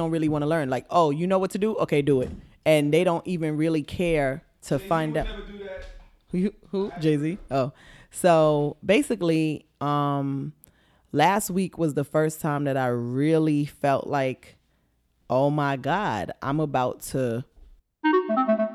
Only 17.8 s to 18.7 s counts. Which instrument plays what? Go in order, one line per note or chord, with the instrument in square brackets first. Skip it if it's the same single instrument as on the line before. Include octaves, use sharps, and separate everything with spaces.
[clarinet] D#4
F#4
A3
C4
A3
A3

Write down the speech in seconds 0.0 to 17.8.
don't really want to learn. Like, oh, you know what to do? Okay, do it. And they don't even really care to find out. Who, who? Jay Z. Oh, so basically, um, last week was the first time that I really felt like, oh my God, I'm about to